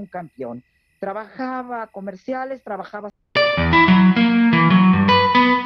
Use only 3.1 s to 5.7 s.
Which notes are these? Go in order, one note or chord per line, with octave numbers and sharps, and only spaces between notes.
D5
E2
E4
F#3
A#3
E3
F#3
G2
B4
B3